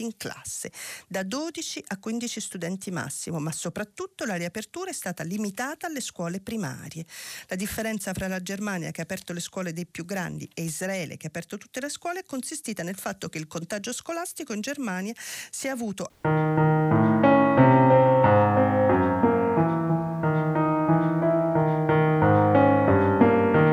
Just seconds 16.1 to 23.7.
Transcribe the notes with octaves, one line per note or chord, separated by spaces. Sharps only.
D#3
D#3
A2
C#4
C3
C4
G#2
C4
F#2
A#3
E3
E3
D#3
D#4
E3
E4
D#3
D#3
G#2
C#4
G2
A#3
D#3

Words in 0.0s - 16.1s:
in classe, da 12 a 15 studenti massimo, ma soprattutto la riapertura è stata limitata alle scuole primarie. La differenza fra la Germania che ha aperto le scuole dei più grandi e Israele che ha aperto tutte le scuole è consistita nel fatto che il contagio scolastico in Germania si è avuto